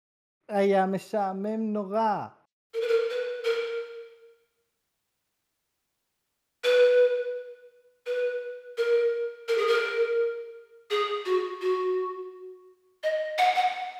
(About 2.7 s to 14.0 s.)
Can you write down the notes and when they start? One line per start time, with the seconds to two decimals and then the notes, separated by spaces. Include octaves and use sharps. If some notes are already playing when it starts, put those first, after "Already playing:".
2.74 A#4
2.81 B4
2.88 A#4
3.10 B4
3.44 A#4
6.64 B4
8.06 B4
8.77 A#4
9.48 A#4
9.58 G#4
9.67 A#4
10.90 G#4
11.25 F#4
11.61 F#4
13.03 D#5
13.38 F#5
13.55 F#5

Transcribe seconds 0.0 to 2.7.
היה משעמם נורא.